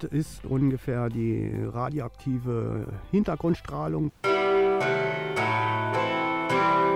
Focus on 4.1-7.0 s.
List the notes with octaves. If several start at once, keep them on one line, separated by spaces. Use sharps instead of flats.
G3 B3 E4
C3 D#3 F#3 A3
A2 F#3 A3 D#4
E3 A3 C4 E4
E3 G3 C4 E4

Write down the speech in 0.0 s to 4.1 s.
ist ungefähr die radioaktive Hintergrundstrahlung